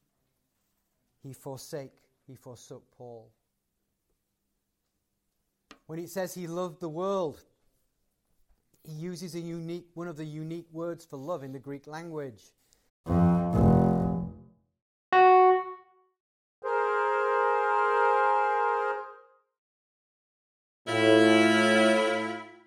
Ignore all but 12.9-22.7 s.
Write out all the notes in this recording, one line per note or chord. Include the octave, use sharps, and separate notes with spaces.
F2
F1
F#4
G#4 A#4 C5
A2 E4 F4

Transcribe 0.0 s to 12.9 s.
He forsake, he forsook Paul. When it says he loved the world, he uses a unique, one of the unique words for love in the Greek language.